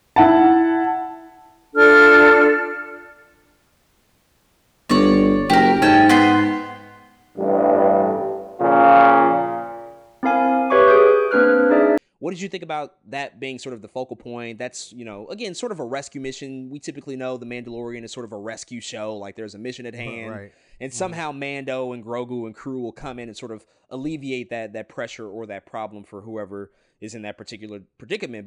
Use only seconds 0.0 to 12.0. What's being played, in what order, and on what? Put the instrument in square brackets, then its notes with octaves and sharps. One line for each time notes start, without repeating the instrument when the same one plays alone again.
[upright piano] E4 F#5 A5
[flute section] D4 F4 A4 F6
[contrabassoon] G1 [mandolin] C#5 D5
[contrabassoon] F#1 [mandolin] G4 A#4
[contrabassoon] G#2 [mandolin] C#4 G5 A5
[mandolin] B3 C6 G6
[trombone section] A1 G2
A#2 C#3 F3 F4
[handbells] C4 E4 A#4 F5 G#5
G4 B4 C#5 E5 C#6 D6
G#4 D#6 G6
A#3 C4 D4 B4 F6 F#6
D4 D#4 G#4 D5 E5